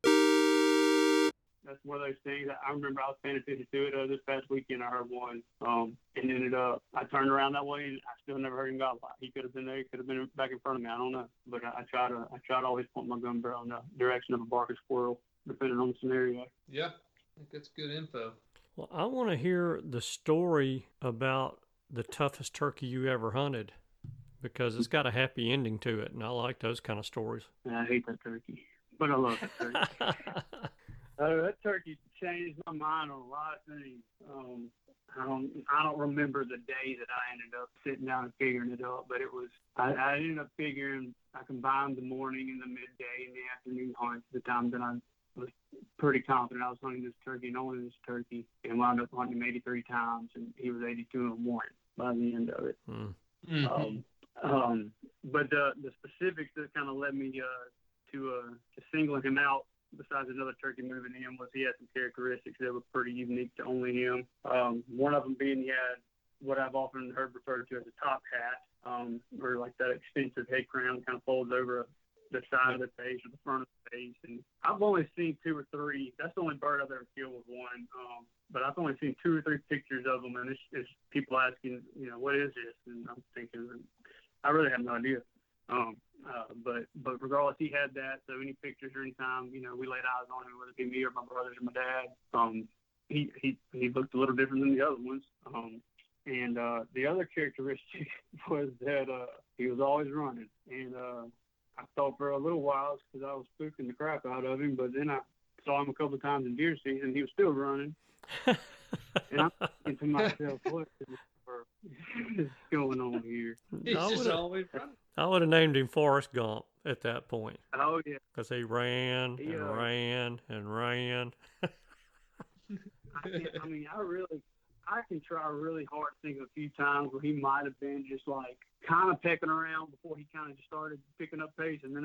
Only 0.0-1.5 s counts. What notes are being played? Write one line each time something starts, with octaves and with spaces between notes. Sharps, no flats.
D#4 G4 A#4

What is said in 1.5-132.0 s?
that's one of those things. I remember I was paying attention to it uh, this past weekend. I heard one, um, and ended up I turned around that way, and I still never heard him go. He could have been there. He could have been back in front of me. I don't know. But I, I try to I try to always point my gun barrel in the direction of a barking squirrel, depending on the scenario. Yeah. I think that's good info. Well, I want to hear the story about the toughest turkey you ever hunted because it's got a happy ending to it, and I like those kind of stories. I hate that turkey, but I love that turkey. Uh, that turkey changed my mind on a lot of things. Um, I don't, I don't remember the day that I ended up sitting down and figuring it out, but it was, I, I ended up figuring I combined the morning and the midday and the afternoon hunts, the time that I was pretty confident I was hunting this turkey and only this turkey, and wound up hunting him 83 times, and he was 82 and one by the end of it. Mm. Mhm. Um, um, but the the specifics that kind of led me uh, to uh, to singling him out, besides another turkey moving in, was he had some characteristics that were pretty unique to only him. Um, one of them being he had what I've often heard referred to as a top hat, um, or like that extensive head crown kind of folds over the side of the face or the front of the face. And I've only seen two or three. That's the only bird I've ever killed with one. Um, but I've only seen two or three pictures of them, and it's, it's people asking, you know, what is this? And I'm thinking, I really have no idea. Um, uh, but but regardless, he had that. So any pictures or any time, you know, we laid eyes on him, whether it be me or my brothers or my dad, um, he he he looked a little different than the other ones. Um, and uh, the other characteristic was that uh, he was always running. And uh, I thought for a little while because I was spooking the crap out of him, but then I saw him a couple of times in deer season. He was still running. And I'm thinking to myself, what is going on here? He's I just would've- always running. I would have named him Forrest Gump at that point Oh yeah, because he ran and Yeah. ran and ran. I, can't, I mean, I really, I can try really hard to think of a few times where he might have been just like kind of pecking around before he kind of just started picking up pace and then